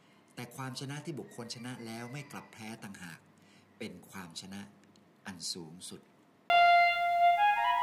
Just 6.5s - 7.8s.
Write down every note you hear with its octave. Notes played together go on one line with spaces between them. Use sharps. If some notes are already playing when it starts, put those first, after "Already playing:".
Already playing: F5
F5
G#5
A#5
B5